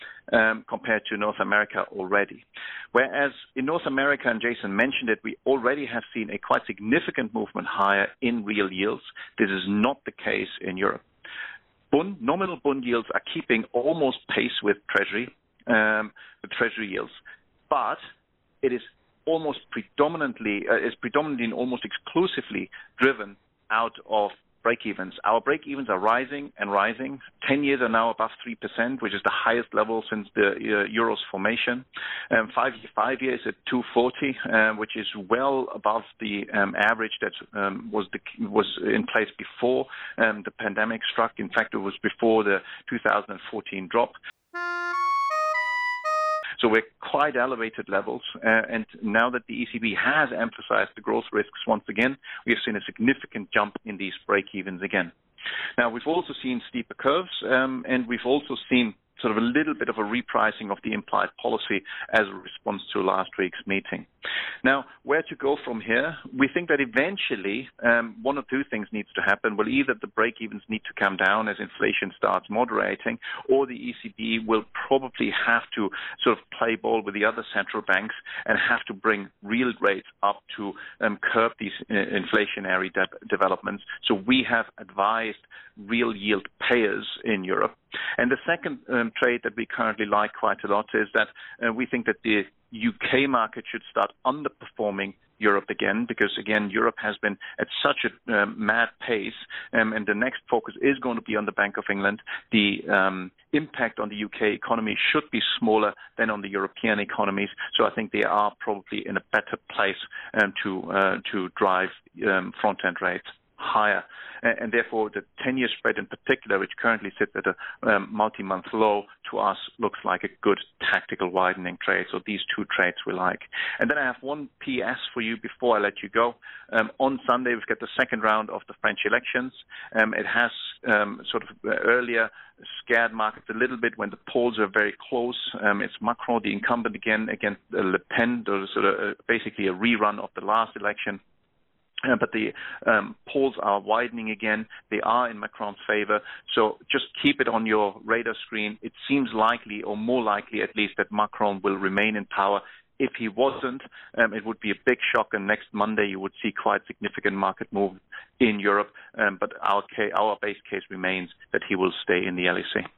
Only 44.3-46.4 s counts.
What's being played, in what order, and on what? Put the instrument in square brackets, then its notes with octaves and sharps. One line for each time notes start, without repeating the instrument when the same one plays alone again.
[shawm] F4
C#6
D#5
B5
D#5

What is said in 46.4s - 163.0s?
So we're quite elevated levels. Uh, and now that the ECB has emphasized the growth risks once again, we have seen a significant jump in these break-evens again. Now, we've also seen steeper curves, um, and we've also seen sort of a little bit of a repricing of the implied policy as a response to last week's meeting. Now, where to go from here? We think that eventually um, one or two things needs to happen. Well, either the break-evens need to come down as inflation starts moderating, or the ECB will probably have to sort of play ball with the other central banks and have to bring real rates up to um, curb these uh, inflationary de- developments. So we have advised real yield payers in Europe. And the second um, trade that we currently like quite a lot is that uh, we think that the UK market should start underperforming Europe again, because again, Europe has been at such a um, mad pace, um, and the next focus is going to be on the Bank of England. The um, impact on the UK economy should be smaller than on the European economies, so I think they are probably in a better place um, to uh, to drive um, front end rates higher. And therefore, the 10-year spread in particular, which currently sits at a um, multi-month low, to us looks like a good tactical widening trade. So these two trades we like. And then I have one PS for you before I let you go. Um, on Sunday, we've got the second round of the French elections. Um, it has um, sort of uh, earlier scared markets a little bit when the polls are very close. Um, it's Macron, the incumbent again, against uh, Le Pen, sort of uh, basically a rerun of the last election. Uh, but the um, polls are widening again. They are in Macron's favor. So just keep it on your radar screen. It seems likely, or more likely at least, that Macron will remain in power. If he wasn't, um, it would be a big shock, and next Monday you would see quite significant market move in Europe. Um, but our, ca- our base case remains that he will stay in the Élysée.